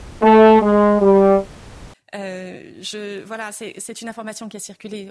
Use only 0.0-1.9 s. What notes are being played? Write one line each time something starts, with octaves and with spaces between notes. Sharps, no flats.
A3
G#3
G3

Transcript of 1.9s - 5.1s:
Euh, je, voilà, c'est une information qui a circulé.